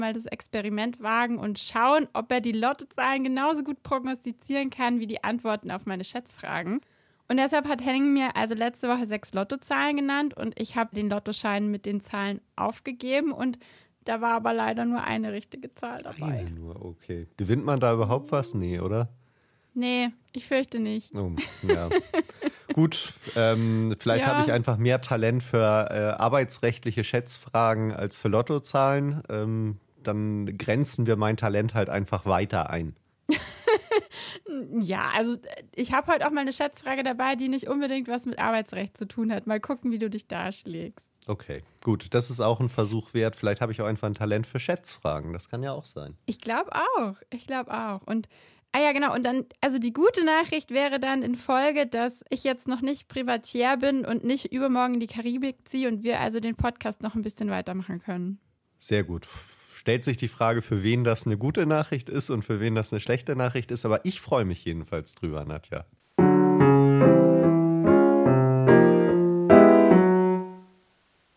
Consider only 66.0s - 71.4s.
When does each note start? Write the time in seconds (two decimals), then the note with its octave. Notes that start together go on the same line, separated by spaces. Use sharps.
66.18 D3 F#3
66.60 C#3
67.01 E3 G3 C4
67.43 E3
67.84 G#3 C#4 F4
68.26 C3
68.67 F3 A#3 D#4 G4
69.08 F3
69.50 G#3 B3 E4 G4
69.91 F#3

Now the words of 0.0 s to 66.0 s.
mal das Experiment wagen und schauen, ob er die Lottozahlen genauso gut prognostizieren kann wie die Antworten auf meine Schätzfragen. Und deshalb hat Henning mir also letzte Woche sechs Lottozahlen genannt und ich habe den Lottoschein mit den Zahlen aufgegeben und da war aber leider nur eine richtige Zahl dabei. Eine nur, okay. Gewinnt man da überhaupt was? Nee, oder? Nee, ich fürchte nicht. Oh, ja. Gut, ähm, vielleicht ja. habe ich einfach mehr Talent für äh, arbeitsrechtliche Schätzfragen als für Lottozahlen. Ähm, dann grenzen wir mein Talent halt einfach weiter ein. ja, also ich habe heute auch mal eine Schätzfrage dabei, die nicht unbedingt was mit Arbeitsrecht zu tun hat. Mal gucken, wie du dich darschlägst. Okay, gut. Das ist auch ein Versuch wert. Vielleicht habe ich auch einfach ein Talent für Schätzfragen. Das kann ja auch sein. Ich glaube auch. Ich glaube auch. Und Ah ja, genau. Und dann, also die gute Nachricht wäre dann in Folge, dass ich jetzt noch nicht Privatier bin und nicht übermorgen in die Karibik ziehe und wir also den Podcast noch ein bisschen weitermachen können. Sehr gut. Stellt sich die Frage, für wen das eine gute Nachricht ist und für wen das eine schlechte Nachricht ist, aber ich freue mich jedenfalls drüber, Nadja.